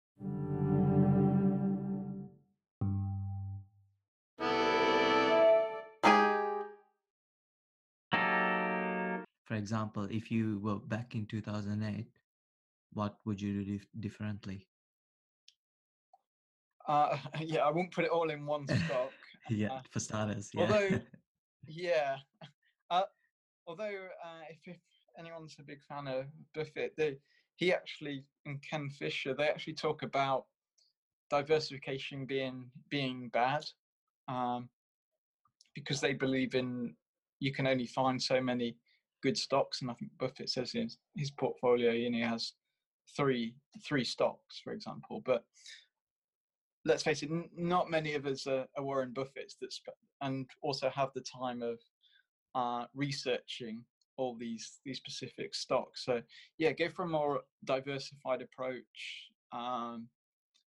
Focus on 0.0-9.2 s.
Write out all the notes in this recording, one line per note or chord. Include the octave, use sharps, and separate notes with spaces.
F#1 D3 G3
G2
C2 B3 E4 A4 D5
E5
G#3 D#4 G4 G#4 G#5
F#3 A#3 D#4 G4 A4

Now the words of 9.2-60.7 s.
for example, if you were back in 2008, what would you do differently? Uh, yeah, I won't put it all in one stock. yeah, uh, for starters. Yeah. Although, yeah, uh, although uh, if, if, anyone's a big fan of Buffett, they, he actually and Ken Fisher they actually talk about diversification being being bad um, because they believe in you can only find so many good stocks, and I think Buffett says in his portfolio, you know, he has three three stocks, for example, but let's face it, not many of us are, are Warren Buffett's that sp- and also have the time of uh, researching all these these specific stocks. So yeah, go for a more diversified approach. Um,